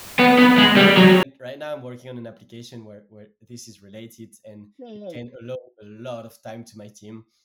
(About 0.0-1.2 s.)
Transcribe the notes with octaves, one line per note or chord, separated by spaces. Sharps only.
B3
B3
G#3
G3
F#3